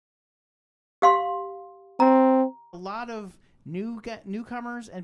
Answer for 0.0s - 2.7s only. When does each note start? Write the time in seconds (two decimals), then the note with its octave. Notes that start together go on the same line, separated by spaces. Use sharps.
1.02 G4 F5 C6
2.00 C4 A#5